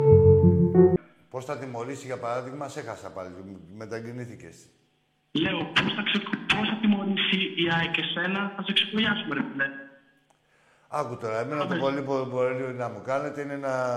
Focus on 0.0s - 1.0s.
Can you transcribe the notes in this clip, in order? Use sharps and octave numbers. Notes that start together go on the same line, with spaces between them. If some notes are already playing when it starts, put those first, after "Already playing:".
Already playing: C#3 A4
F#2
F3
F3 F#4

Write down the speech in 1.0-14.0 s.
Πώς θα τιμωρήσει, για παράδειγμα, σε έχασα πάλι. Μεταγκινήθηκε. Λέω, πώς θα, ξε... πώς θα τιμωρήσει η ΑΕΚ εσένα, θα σε ξεκολλιάσουμε, ρε φίλε. Άκου τώρα, εμένα το πολύ που μπορεί να μου κάνετε είναι να